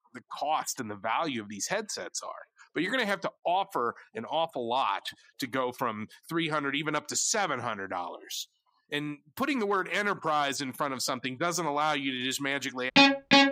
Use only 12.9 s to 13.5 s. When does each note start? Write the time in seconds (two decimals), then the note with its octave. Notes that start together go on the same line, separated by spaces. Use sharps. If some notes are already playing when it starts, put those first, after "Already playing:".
12.97 C#4
13.33 C#4